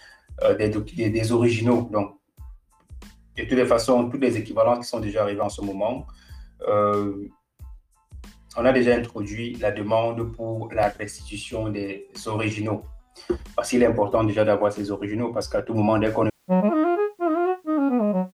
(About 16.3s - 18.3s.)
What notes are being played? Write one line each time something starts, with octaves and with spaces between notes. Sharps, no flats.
F#3
G#3
F4
D#4
F4
G#4
F4
D#4
F4
F#4
D#4
C#4
B3
G#3
F#3